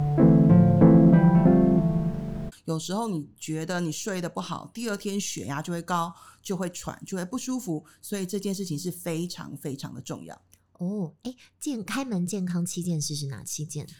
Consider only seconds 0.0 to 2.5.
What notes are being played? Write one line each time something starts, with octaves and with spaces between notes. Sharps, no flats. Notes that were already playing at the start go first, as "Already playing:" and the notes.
Already playing: D3
E3 A3 C4 E4
A2 F3
E3 A3 C4 E4
E3 G3
A3
G3 C4 F4
E3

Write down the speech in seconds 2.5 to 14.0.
有时候你觉得你睡得不好，第二天血压就会高，就会喘，就会不舒服。所以这件事情是非常非常的重要。哦，哎，健开门健康七件事是哪七件？